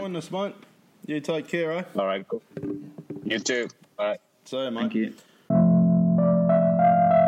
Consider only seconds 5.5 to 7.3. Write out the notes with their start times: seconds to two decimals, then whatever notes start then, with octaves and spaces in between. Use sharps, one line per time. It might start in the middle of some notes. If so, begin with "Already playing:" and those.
Already playing: C3 F3 A3 C4 E5
6.18 D5
6.49 E5
6.79 F5
7.11 E5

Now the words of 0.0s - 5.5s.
joining us, mate. You take care, eh? all right, cool. You too. All right. See you, mate. Thank you.